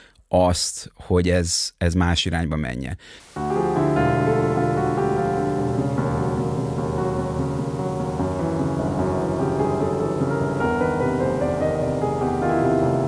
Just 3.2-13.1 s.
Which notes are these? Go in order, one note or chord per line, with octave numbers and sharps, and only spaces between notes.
D2 F#4
G4
F3 G#4
D3 E4
E1 F4
D2
A4
F3
D3 F4
E1 F#4
D2 G4
F3 F4
D3
E1
C#3
D#2
F#3
D#2
C#3
D#2
F#3 F#4
D#2
C#3
D#2
F#3
D#2
F#2
E3
C#3
G1
F#2
E3
C#3 G4
G1 G#4
F#2 A4
E3 A4
C#3
A#4
G1
E2 A#4
D#3 B4
C3 B4
F1 C5
E2 D5
D#3 D#5
D#5
C3 D5
F1 G#4
E2 G4
D#3 F4
E4
C3 E4
F1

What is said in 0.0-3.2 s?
azt, hogy ez, ez más irányba menjen.